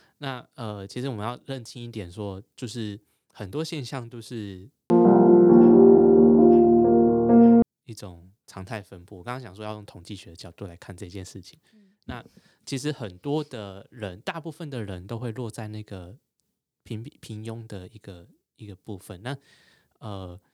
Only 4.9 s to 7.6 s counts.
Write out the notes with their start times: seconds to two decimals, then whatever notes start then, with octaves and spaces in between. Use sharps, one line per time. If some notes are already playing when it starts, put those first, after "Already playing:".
Already playing: F3 A#3
5.04 C2
5.26 F3
5.49 D#2
5.72 G3
5.94 D#2
6.16 D#2
6.38 F4
6.61 A#2
6.84 A#3
7.06 A#2
7.29 A#3